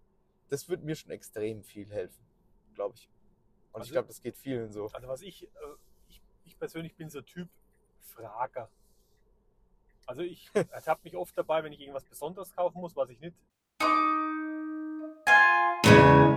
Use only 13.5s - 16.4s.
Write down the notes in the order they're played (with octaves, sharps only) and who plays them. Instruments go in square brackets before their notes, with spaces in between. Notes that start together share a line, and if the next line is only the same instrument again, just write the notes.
[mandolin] D#4 D6
F4 G#5
[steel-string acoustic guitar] E2 C#3 G#3 [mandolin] C#5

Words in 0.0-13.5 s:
Das würde mir schon extrem viel helfen, glaube ich. Und ich Also- glaube, das geht vielen so. Also was ich, äh, ich, ich persönlich bin so Typ Frager. Also ich ertappe mich oft dabei, wenn ich irgendwas Besonderes kaufen muss, was ich nicht